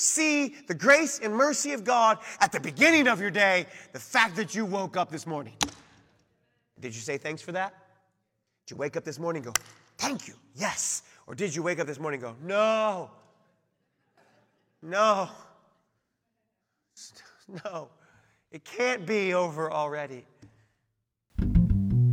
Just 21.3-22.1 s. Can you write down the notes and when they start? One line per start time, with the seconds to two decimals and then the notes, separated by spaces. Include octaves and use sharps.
21.38 G1 A#3
21.55 A2 F3
21.70 G2
21.90 B2